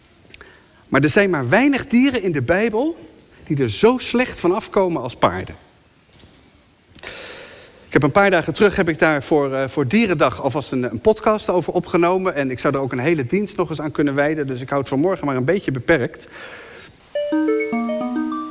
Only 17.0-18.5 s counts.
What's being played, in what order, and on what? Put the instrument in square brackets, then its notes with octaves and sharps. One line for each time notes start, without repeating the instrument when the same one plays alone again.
[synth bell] D5
D#4
A4
C#7
A#3
D#5
B3
D#4
D6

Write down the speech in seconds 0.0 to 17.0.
Maar er zijn maar weinig dieren in de Bijbel die er zo slecht van afkomen als paarden. Ik heb een paar dagen terug heb ik daar voor, uh, voor Dierendag alvast een, een, podcast over opgenomen. En ik zou er ook een hele dienst nog eens aan kunnen wijden. Dus ik houd vanmorgen maar een beetje beperkt.